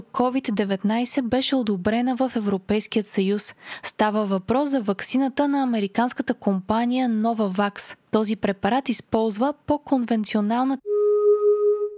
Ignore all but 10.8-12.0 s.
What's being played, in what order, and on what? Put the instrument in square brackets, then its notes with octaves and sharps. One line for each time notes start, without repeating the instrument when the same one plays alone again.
[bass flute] G#4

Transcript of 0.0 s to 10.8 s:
COVID-19 беше одобрена в Европейският съюз. Става въпрос за вакцината на американската компания Novavax. Този препарат използва по-конвенционална